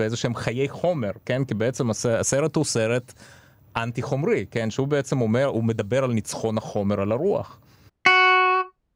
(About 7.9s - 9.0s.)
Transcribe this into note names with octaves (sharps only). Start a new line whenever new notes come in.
F#4